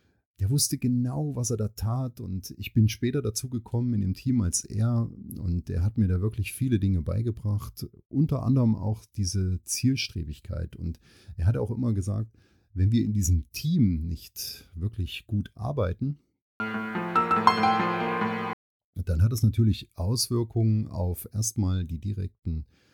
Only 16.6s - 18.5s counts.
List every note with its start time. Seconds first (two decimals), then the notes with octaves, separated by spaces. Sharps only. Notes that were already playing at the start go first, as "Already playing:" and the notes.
Already playing: A2 F6
16.74 A2
16.95 F3
17.15 A#3 E6
17.31 E6
17.36 A2
17.47 C6
17.57 A2
17.63 G5
17.79 F3
18.00 A#3
18.21 A2